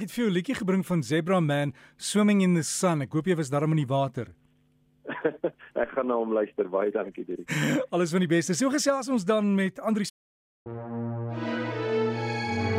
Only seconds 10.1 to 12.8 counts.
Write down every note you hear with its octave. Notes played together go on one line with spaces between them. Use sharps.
A#2
D#4 E4 B4
A4
G#5 C#7
G2 A3